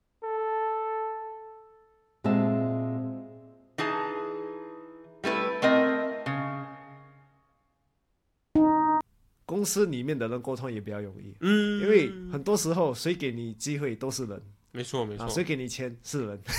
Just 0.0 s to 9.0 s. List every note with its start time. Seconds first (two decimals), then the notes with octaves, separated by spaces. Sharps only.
0.24 A4
2.24 A#2 G#3 C4 F#4 E5 A5
3.78 E3 D#4 G#4 A5
5.24 G3 A3 E4 B4
5.62 A3 C4 A#4 D#5
6.26 C#3
8.55 D#4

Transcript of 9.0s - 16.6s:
公司里面的人沟通也比较容易，嗯，因为很多时候谁给你机会都是人没错没错啊，，谁给你钱是人。